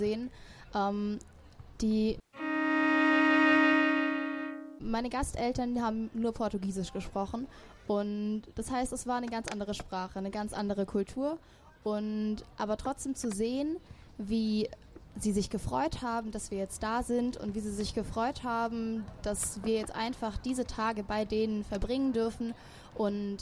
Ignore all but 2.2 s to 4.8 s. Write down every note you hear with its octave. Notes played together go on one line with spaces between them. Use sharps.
C#4 D#4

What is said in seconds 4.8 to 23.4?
meine Gasteltern haben nur Portugiesisch gesprochen und das heißt, es war eine ganz andere Sprache, eine ganz andere Kultur und aber trotzdem zu sehen, wie sie sich gefreut haben, dass wir jetzt da sind und wie sie sich gefreut haben, dass wir jetzt einfach diese Tage bei denen verbringen dürfen und